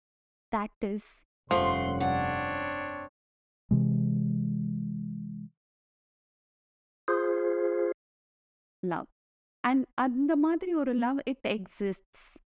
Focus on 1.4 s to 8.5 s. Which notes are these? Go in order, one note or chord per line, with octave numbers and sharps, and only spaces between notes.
F1 G2 F3 A3 C#4 F#5 C6
C4 D4 C#5 F#5
C3 E3 G#3
F4 G#4 C5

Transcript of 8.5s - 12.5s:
love and அந்த மாதிரி ஒரு love it exists